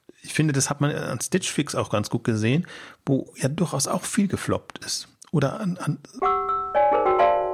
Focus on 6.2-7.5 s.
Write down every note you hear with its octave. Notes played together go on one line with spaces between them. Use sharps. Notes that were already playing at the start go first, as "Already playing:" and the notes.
G4 F#5 D6 E6
E6
C#5 D5 G#5
D#4 G#4 A#4 C5
F#4 G5 E6
C5 D5 F5 A5 B5 C6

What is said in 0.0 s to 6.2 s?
ich finde, das hat man an Stitch Fix auch ganz gut gesehen, wo ja durchaus auch viel gefloppt ist. Oder an, an,